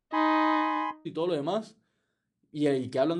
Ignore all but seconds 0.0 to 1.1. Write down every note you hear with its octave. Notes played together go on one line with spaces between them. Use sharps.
D#4 G#5 B5 C6